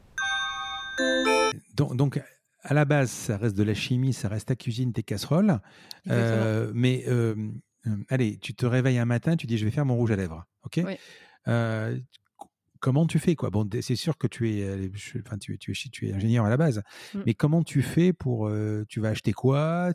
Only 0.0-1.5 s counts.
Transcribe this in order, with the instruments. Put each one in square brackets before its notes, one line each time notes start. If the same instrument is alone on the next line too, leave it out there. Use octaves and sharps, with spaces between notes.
[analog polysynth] G5 C#6 D#6 [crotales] G6
[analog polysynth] C4 E4 C5 [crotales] G6 A6
[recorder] A4 [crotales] E6 D7 D#7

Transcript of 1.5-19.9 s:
donc, donc, à la base, ça reste de la chimie, ça reste ta cuisine, tes casseroles. Euh, mais euh, allez, tu te réveilles un matin, tu dis je vais faire mon rouge à lèvres, ok? Euh, Comment tu fais quoi? Bon, c'est sûr que tu es, enfin tu, tu es, tu es ingénieur à la base, mm. mais comment tu fais pour, tu vas acheter quoi?